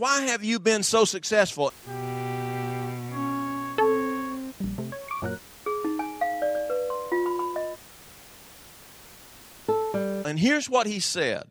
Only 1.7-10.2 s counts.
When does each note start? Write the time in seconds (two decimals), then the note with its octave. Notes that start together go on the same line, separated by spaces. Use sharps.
1.88 B2 G4
3.12 C#4 C#5
3.78 C4 A4 C#5
4.60 A#1 G3
4.78 C3 A3
4.92 C#5
5.08 C#6 D6
5.22 F#2 A#2 F#3 A#4 F#6
5.66 G#4
5.84 D#4
5.99 G#5
6.21 F5
6.42 D5
6.55 D5
6.70 B4
6.90 C6
7.12 F4
7.26 B5
7.39 B5
7.56 D#5
9.68 A4
9.94 G3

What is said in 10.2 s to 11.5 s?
And here's what he said.